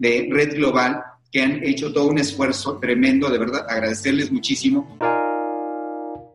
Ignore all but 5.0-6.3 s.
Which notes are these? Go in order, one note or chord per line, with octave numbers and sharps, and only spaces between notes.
D#4 F4 A#4 D5 F5 G#5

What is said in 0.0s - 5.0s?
de Red Global que han hecho todo un esfuerzo tremendo, de verdad, agradecerles muchísimo